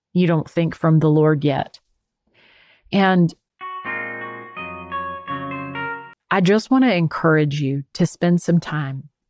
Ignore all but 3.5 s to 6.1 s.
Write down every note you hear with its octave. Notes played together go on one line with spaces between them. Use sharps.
F#4
A#2 G#3 C4 D#4 F4
F#4
F2 C#3 F#3 D#5
C#5
F2 C#3 F#3 C#5
C5
A#4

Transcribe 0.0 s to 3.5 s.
You don't think from the Lord yet. And